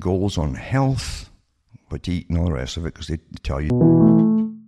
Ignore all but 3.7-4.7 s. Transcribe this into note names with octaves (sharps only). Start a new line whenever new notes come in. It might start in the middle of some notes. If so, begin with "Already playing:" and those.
Already playing: B2
E3
A3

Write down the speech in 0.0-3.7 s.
goals on health, what to eat and all the rest of it, because they tell you